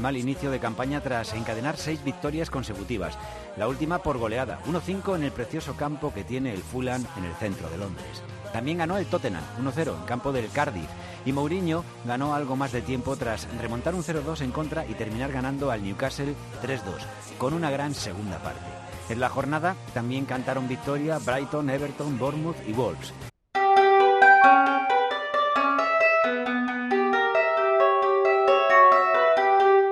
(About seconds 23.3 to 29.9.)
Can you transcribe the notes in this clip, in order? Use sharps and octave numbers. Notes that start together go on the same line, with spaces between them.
G4
G4
B4
G5
C#4
G5
B4
D5
D5
C#4
E5
E5
B3
B3
B3
G4
A#4
E5
G4
C#5
G4
E5
C#5
F#4
E5
B4
G4
G4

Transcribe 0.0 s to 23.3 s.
mal inicio de campaña tras encadenar seis victorias consecutivas, la última por goleada, 1-5 en el precioso campo que tiene el Fulham en el centro de Londres. También ganó el Tottenham, 1-0 en campo del Cardiff, y Mourinho ganó algo más de tiempo tras remontar un 0-2 en contra y terminar ganando al Newcastle 3-2, con una gran segunda parte. En la jornada también cantaron victoria Brighton, Everton, Bournemouth y Wolves.